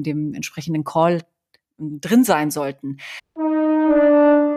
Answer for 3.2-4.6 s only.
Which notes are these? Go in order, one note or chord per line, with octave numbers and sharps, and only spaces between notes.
D#4
D4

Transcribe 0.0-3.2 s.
dem entsprechenden Call drin sein sollten.